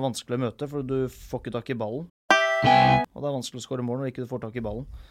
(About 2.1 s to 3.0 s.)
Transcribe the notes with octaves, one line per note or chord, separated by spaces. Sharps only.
G4 E5
C2 B3 G5 G#5